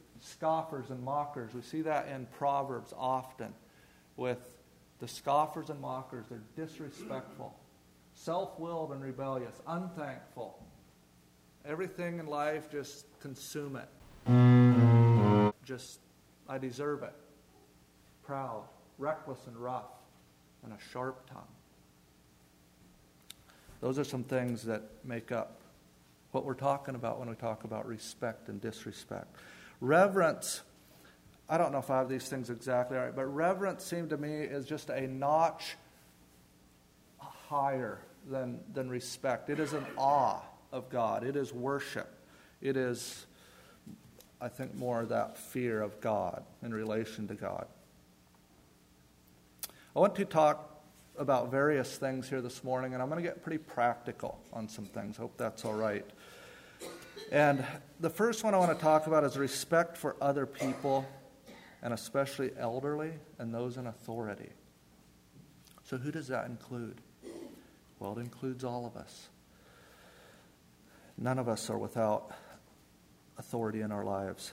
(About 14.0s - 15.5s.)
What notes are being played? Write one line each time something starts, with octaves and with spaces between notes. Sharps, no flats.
B2
A#2
G#2